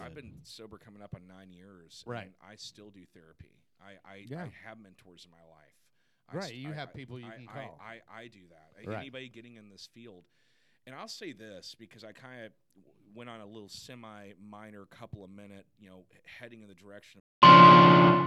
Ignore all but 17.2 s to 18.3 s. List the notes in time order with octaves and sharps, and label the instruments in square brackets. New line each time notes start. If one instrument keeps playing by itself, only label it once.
[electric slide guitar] C#3 F3 D4 [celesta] C6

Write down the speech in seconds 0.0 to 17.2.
I've been sober coming up on nine years. Right. And I still do therapy. I, I, Yeah. I have mentors in my life. I Right, st- you I- have I- people you I- can I- call. I, I, do that. Right. Anybody getting in this field. And I'll say this because I kind of went on a little semi minor couple of minute, you know, heading in the direction